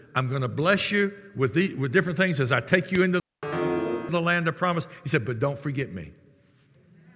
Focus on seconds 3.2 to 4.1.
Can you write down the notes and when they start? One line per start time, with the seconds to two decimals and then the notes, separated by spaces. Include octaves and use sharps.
3.43 D3
3.52 F2 D#3
3.64 F2
3.76 A2
3.85 A#2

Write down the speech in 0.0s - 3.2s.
I'm going to bless you with, the, with different things as I take you into